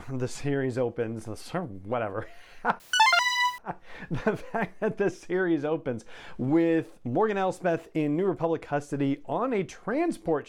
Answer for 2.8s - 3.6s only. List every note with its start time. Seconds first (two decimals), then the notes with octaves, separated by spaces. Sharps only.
2.93 F#6
3.00 A5
3.06 C6
3.13 F5
3.19 B5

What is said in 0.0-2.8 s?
the series opens, the ser- whatever,